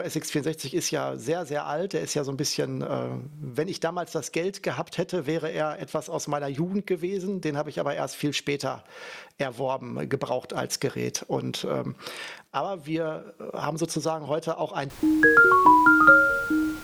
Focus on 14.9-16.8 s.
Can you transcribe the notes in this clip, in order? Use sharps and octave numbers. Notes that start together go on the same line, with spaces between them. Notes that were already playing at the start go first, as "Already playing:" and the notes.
D#4
A#4 G#6
F6
F#4
C#6
D#4 B5
D#4 F6
D#6
C#5 F6
A#4
D#4